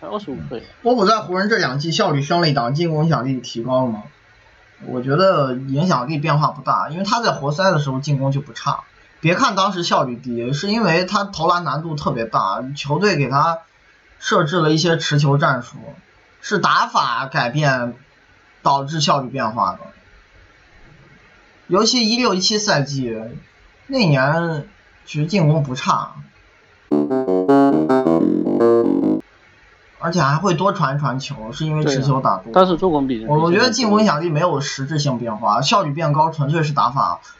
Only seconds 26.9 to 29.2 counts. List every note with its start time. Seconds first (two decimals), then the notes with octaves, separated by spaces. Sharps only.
26.91 D2
27.10 C3
27.27 F#2
27.49 C#3
27.71 D#2
27.89 C3
28.05 E2
28.20 F1
28.44 G1
28.60 A#2
28.83 F#1
29.02 G#1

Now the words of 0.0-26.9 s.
才二十五岁。波普在湖人这两季效率升了一档，进攻影响力提高了吗？我觉得影响力变化不大，因为他在活塞的时候进攻就不差。别看当时效率低，是因为他投篮难度特别大，球队给他设置了一些持球战术，是打法改变导致效率变化的。尤其一六一七赛季那年，其实进攻不差，